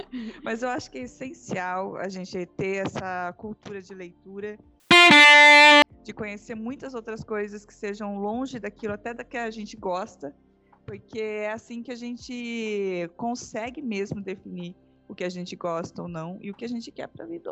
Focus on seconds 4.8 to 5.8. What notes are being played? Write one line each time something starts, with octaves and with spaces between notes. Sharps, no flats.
F4
D4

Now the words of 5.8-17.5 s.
de conhecer muitas outras coisas que sejam longe daquilo, até da que a gente gosta, porque é assim que a gente consegue mesmo definir o que a gente gosta ou não e o que a gente quer para vida